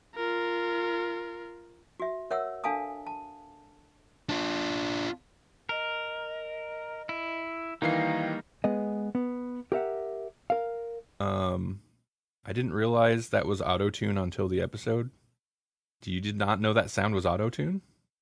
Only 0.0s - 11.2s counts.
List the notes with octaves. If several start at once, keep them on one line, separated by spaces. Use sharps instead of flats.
F4 A#4
F#4 E5
A#4 C#5 E5 F#5 E6
D4 A4 F5 G#5 A5 D#6
A5
D4 F4
A#4 D#5
E4
D#3 E3 G3 A#3 D#4 F5 C7
G#3 B3 G#4 D#5
B3
G4 A#4 E5 F#5
A#4 F5